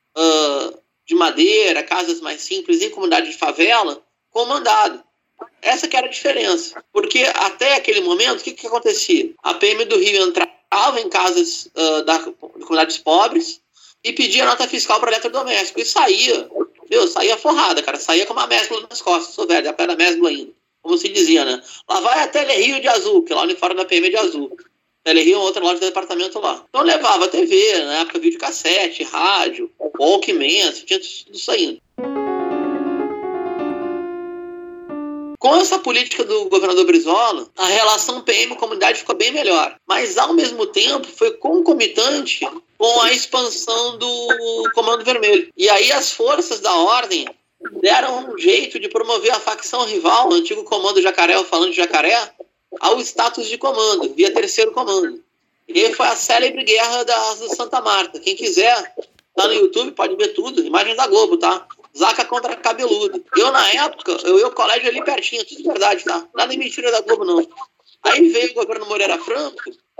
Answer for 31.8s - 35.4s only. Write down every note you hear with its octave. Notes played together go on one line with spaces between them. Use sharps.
B3
C#4
G#4
F#4
F4
D4
C#4
C#4
F4
G#4
G#4
F#4
F4
F4
D4
D4
F4
D4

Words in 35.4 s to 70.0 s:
Com essa política do governador Brizola, a relação PM-comunidade ficou bem melhor. Mas ao mesmo tempo foi concomitante com a expansão do Comando Vermelho. E aí as forças da ordem deram um jeito de promover a facção rival, o antigo comando Jacaré, falando de Jacaré, ao status de comando, via terceiro comando. E foi a célebre guerra da Santa Marta. Quem quiser, tá no YouTube, pode ver tudo. Imagem da Globo, tá? Zaca contra cabeludo. Eu, na época, eu ia colégio ali pertinho, tudo verdade, tá? Nada de mentira da Globo, não. Aí veio o governo Moreira Franco